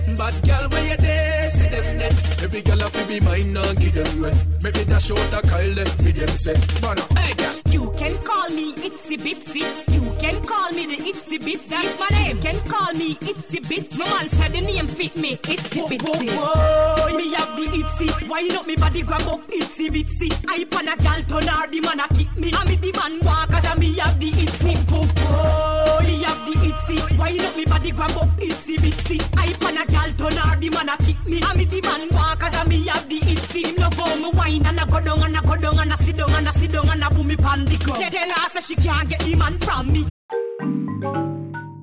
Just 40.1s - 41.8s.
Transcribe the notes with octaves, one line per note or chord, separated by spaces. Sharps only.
G4 A#4 G5 A5
D#3 G3 A3 B3 C4 D4
G#2
G4 C#5 G#5 C#6
D3 E4 G#5
A#5 F#6